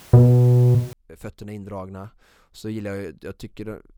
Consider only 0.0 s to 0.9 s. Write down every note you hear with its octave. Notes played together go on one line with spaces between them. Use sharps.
B2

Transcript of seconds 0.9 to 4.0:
fötterna indragna. Så gillar jag, jag tycker,